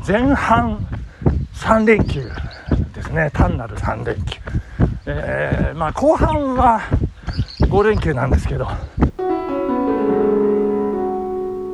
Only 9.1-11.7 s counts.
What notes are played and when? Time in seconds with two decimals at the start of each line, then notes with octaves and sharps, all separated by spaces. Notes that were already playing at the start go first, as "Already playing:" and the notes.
9.19 F#4
9.29 E4
9.48 C#4
9.68 B3
9.87 A3
9.98 G#3
10.09 F#3
10.20 G#3
10.93 F#4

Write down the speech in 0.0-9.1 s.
前半 3連休 ですね。単なる3連休。えーまあ後半は 5連休なんですけど、